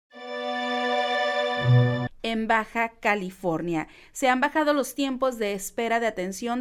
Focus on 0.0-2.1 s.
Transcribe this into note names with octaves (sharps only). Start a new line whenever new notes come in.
B3 D5 A6
B2